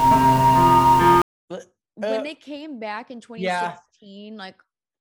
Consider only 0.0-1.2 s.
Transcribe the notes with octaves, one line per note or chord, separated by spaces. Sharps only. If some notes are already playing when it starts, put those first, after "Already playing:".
Already playing: C3 A#5
C3
F3
F3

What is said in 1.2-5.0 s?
But, when uh, they came back in yeah. 2016, like